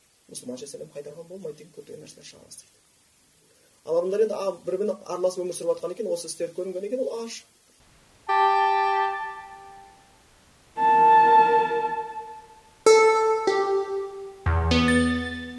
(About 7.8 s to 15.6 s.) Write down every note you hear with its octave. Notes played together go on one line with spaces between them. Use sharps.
G4 A5
A#4 A5
A4
G4
E2
B3
A6